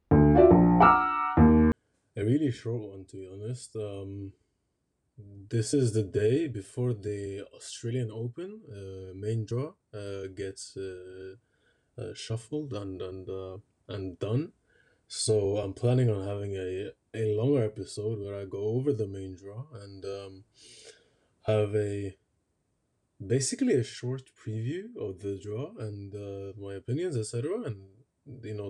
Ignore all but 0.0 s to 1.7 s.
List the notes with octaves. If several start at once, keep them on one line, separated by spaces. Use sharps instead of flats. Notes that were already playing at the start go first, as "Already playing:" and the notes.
D2
F4 F#4 D5 E5
A#1
F#5 A#5 D6 E6 F6
D#2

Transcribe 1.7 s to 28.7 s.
a really short one to be honest. Um this is the day before the Australian Open uh, main draw uh, gets uh, uh, shuffled and and uh, and done. So I'm planning on having a a longer episode where I go over the main draw and um, have a basically a short preview of the draw and uh, my opinions, etc., and you know